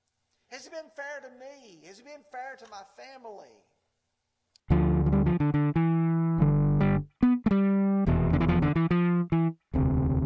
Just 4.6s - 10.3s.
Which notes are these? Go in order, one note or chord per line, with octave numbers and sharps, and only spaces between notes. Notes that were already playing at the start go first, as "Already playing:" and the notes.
D2 D3 F3
F3
G3
F3
D3
D3
E3
G1 G2 D3
G3
B3
A3
G3
F1 E2 B2
D3
E3
F3
D3
E3
F3
E3
E1 D2 C3